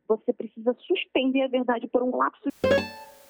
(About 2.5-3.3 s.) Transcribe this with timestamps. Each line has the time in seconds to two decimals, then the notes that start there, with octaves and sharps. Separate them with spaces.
2.64 C5
2.71 C#5
2.78 A5